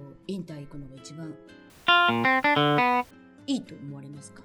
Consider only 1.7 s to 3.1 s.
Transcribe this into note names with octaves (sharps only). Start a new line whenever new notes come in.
F4
A#2
C4
D4
D3
B3